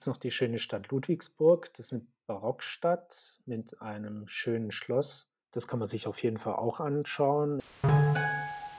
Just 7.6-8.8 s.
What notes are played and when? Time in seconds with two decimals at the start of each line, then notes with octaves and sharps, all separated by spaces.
7.84 C#3
7.88 D3 G#5
8.15 F#5 G#5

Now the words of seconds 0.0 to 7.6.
es noch die schöne Stadt Ludwigsburg. Das ist eine Barockstadt mit einem schönen Schloss. Das kann man sich auf jeden Fall auch anschauen.